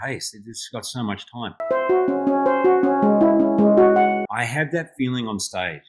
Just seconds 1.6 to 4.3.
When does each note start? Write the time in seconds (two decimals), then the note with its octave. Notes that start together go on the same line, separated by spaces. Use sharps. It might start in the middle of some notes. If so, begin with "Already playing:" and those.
Already playing: E5
1.71 C5
1.89 F#4
2.08 C#4
2.27 C#4
2.46 C5
2.64 F#4
2.83 C#4
3.02 G#3
3.21 E4
3.40 C#4
3.58 G#3
3.77 F#4
3.96 F#5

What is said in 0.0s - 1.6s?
pace. It's got so much time.